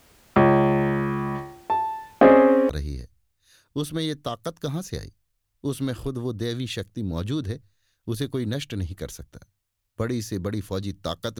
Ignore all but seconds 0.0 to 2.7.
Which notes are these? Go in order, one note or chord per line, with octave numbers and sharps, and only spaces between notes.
C#2
A5
C4 C#4 G#4 C5 D5 D#5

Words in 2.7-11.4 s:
रही है। उसमें ये ताकत कहाँ से आई? उसमें खुद वो देवी शक्ति मौजूद है, उसे कोई नष्ट नहीं कर सकता। बड़ी से बड़ी फौजी ताकत